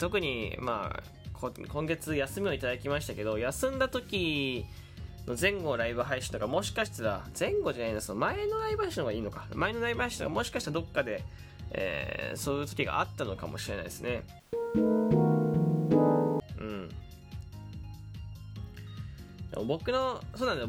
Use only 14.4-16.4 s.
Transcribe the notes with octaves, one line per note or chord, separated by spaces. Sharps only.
A#4
A3 D#4 B4
D#3 B3 F4 F#4 A#4
D#3 F3
B3 D4 D#4 G#4 A4 B4